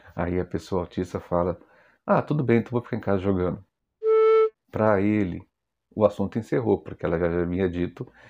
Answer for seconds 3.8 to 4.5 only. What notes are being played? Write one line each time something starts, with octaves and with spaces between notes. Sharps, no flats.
A4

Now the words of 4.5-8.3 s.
Para ele, o assunto encerrou, porque ela já havia dito